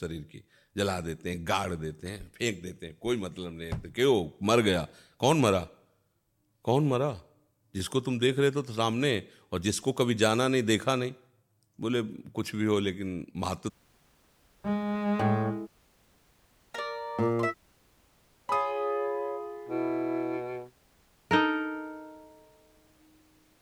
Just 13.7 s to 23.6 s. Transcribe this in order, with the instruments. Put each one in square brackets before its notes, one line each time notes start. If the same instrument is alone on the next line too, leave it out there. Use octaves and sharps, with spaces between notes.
[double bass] G#3
[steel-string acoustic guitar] A2
[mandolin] A#4 D5
[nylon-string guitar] A#2
[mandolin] E5 C6
[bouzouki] F4 G#4 [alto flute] C#5 [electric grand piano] B5 D#6
[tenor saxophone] B2 [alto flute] E4
[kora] D#4 A4 A#4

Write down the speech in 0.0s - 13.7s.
शरीर की। जला देते हैं, गाड़ देते हैं, फेंक देते हैं, कोई मतलब नहीं तो क्यों? मर गया। कौन मरा? कौन मरा? जिसको तुम देख रहे थे तो सामने, और जिसको कभी जाना नहीं, देखा नहीं। बोले, कुछ भी हो, लेकिन महत्व